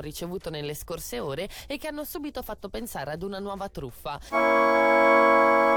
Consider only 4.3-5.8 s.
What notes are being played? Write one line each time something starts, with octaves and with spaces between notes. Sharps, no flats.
A#3 C#4 E4 C#6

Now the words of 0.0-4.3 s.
ricevuto nelle scorse ore e che hanno subito fatto pensare ad una nuova truffa truffa.